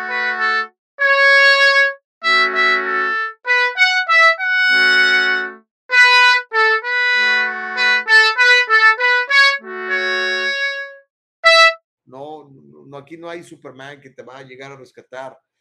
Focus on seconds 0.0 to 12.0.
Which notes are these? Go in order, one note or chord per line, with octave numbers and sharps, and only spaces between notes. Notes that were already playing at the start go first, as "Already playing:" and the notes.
Already playing: A3 F#4
B4
A4
C#5
A3 C#4 F#4 E5
E5
A4
B4
F#5
E5
F#5
A3 C#4 F#4
B4
A4
B4
A3 F#4
B4
A4
B4
A4
B4
C#5
A3 F#4
C#5
E5